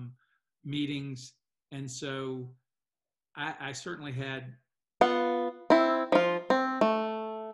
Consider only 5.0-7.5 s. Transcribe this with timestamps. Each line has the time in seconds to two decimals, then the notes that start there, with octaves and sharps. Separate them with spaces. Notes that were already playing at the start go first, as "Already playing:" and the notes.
5.01 B3 F4 F#5
5.70 C4 E4
6.12 F3 F4
6.50 C4
6.81 A3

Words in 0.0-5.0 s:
meetings. And so I, I certainly had,